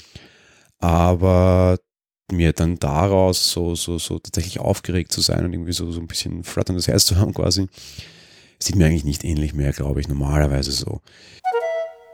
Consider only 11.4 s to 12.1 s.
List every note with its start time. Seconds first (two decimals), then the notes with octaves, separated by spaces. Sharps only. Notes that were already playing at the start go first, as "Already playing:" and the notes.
11.44 F#5
11.53 A#4
11.61 E5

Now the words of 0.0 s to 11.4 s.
Aber mir dann daraus so, so, so tatsächlich aufgeregt zu sein und irgendwie so, so ein bisschen flatterndes Herz zu haben quasi, sieht mir eigentlich nicht ähnlich mehr, glaube ich, normalerweise so.